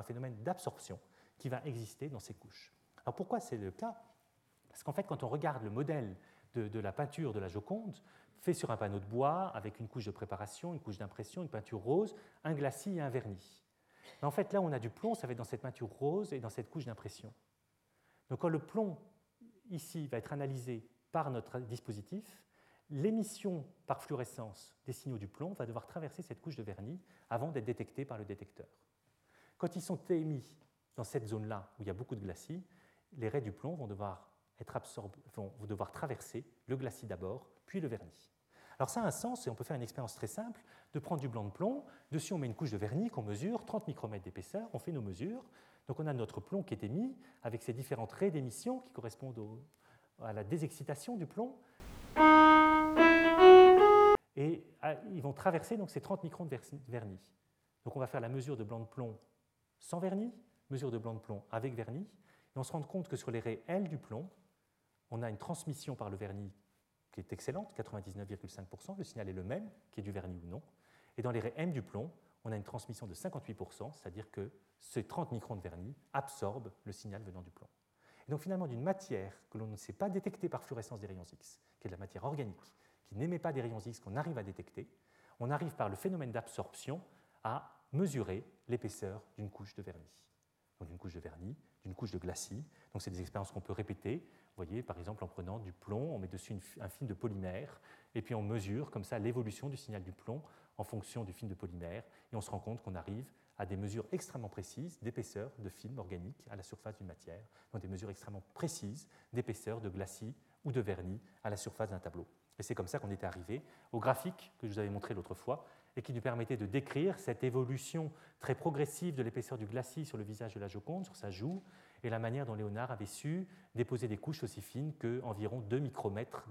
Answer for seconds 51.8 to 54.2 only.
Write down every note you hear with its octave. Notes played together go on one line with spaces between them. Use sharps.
D#4
E4
F#4
G#4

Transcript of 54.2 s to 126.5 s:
et ils vont traverser donc ces 30 microns de vernis. Donc on va faire la mesure de blanc de plomb sans vernis, mesure de blanc de plomb avec vernis, et on se rend compte que sur les raies L du plomb, on a une transmission par le vernis qui est excellente, 99,5%, le signal est le même, qui est du vernis ou non. Et dans les raies M du plomb, on a une transmission de 58%, c'est-à-dire que ces 30 microns de vernis absorbent le signal venant du plomb. Et donc finalement, d'une matière que l'on ne sait pas détecter par fluorescence des rayons X, qui est de la matière organique, qui n'émet pas des rayons X qu'on arrive à détecter, on arrive par le phénomène d'absorption à mesurer l'épaisseur d'une couche de vernis. Donc d'une couche de vernis, d'une couche de glacis. Donc c'est des expériences qu'on peut répéter. Vous voyez, par exemple, en prenant du plomb, on met dessus un film de polymère, et puis on mesure comme ça l'évolution du signal du plomb en fonction du film de polymère, et on se rend compte qu'on arrive à des mesures extrêmement précises d'épaisseur de film organique à la surface d'une matière, donc des mesures extrêmement précises d'épaisseur de glacis ou de vernis à la surface d'un tableau. Et c'est comme ça qu'on était arrivé au graphique que je vous avais montré l'autre fois et qui nous permettait de décrire cette évolution très progressive de l'épaisseur du glacis sur le visage de la Joconde, sur sa joue, et la manière dont Léonard avait su déposer des couches aussi fines qu'environ 2 micromètres